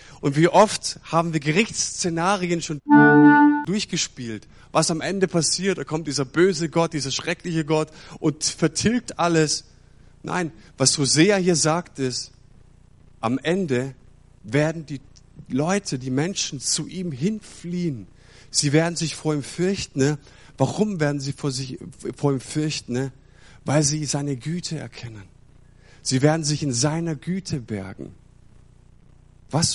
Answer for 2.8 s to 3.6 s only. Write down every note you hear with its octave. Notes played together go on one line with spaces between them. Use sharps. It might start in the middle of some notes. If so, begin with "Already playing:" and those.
D3 A3 D4
D4